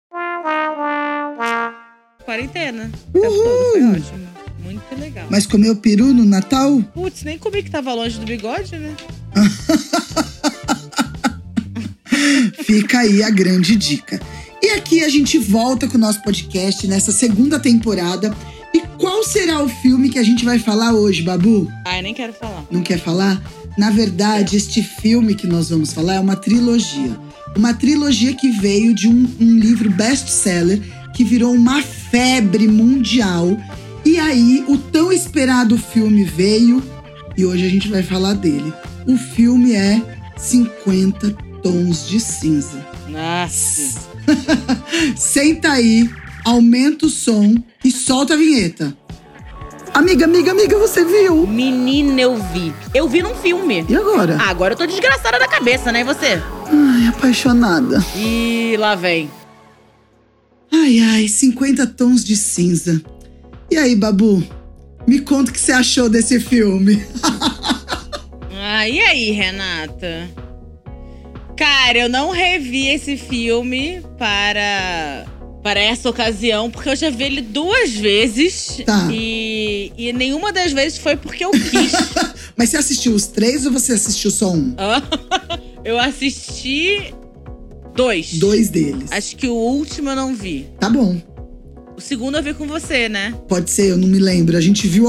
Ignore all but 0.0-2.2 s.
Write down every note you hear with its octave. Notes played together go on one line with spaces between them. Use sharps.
F4
D#4
D4
A#3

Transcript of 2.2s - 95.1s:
quarentena. Uhul. Foi ótimo. Muito legal. Mas comeu peru no Natal? Putz, nem comi que tava longe do bigode, né? Fica aí a grande dica. E aqui a gente volta com o nosso podcast nessa segunda temporada. E qual será o filme que a gente vai falar hoje, Babu? Ai, nem quero falar. Não quer falar? Na verdade, é. este filme que nós vamos falar é uma trilogia. Uma trilogia que veio de um, um livro best-seller que virou uma febre mundial. E aí, o tão esperado filme veio e hoje a gente vai falar dele. O filme é 50 Tons de Cinza. Nossa! Senta aí, aumenta o som e solta a vinheta. Amiga, amiga, amiga, você viu? Menina, eu vi. Eu vi num filme. E agora? Ah, agora eu tô desgraçada da cabeça, né? E você? Ai, apaixonada. E lá vem. Ai, ai, 50 tons de cinza. E aí, Babu? Me conta o que você achou desse filme. ah, e aí, Renata? Cara, eu não revi esse filme para para essa ocasião, porque eu já vi ele duas vezes. Tá. E, e nenhuma das vezes foi porque eu quis. Mas você assistiu os três ou você assistiu só um? eu assisti dois. Dois deles. Acho que o último eu não vi. Tá bom. O segundo eu vi com você, né? Pode ser, eu não me lembro. A gente viu